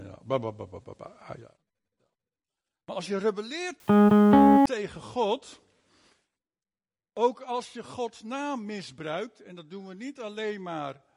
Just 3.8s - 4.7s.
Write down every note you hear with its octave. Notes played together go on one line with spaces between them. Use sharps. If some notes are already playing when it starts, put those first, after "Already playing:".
G#3
G#3
C#4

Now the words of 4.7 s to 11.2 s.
tegen God, ook als je Gods naam misbruikt, en dat doen we niet alleen maar